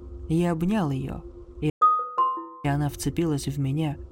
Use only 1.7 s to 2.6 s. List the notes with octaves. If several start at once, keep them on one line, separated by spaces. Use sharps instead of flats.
B4 D#6
B4
B4 C6
E4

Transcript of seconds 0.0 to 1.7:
Я обнял ее, и